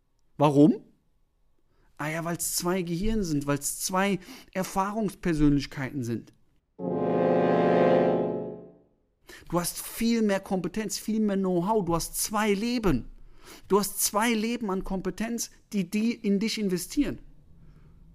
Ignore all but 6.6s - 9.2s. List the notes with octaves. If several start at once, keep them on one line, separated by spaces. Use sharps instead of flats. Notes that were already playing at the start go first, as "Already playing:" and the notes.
D2 B2 F3 C4 G#4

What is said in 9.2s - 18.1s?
Du hast viel mehr Kompetenz, viel mehr Know-how, du hast zwei Leben. Du hast zwei Leben an Kompetenz, die die in dich investieren.